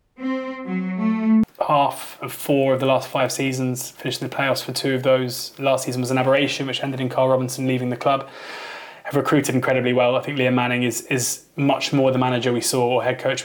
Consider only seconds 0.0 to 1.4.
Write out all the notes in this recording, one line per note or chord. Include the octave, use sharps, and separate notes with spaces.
C4
F#3
A3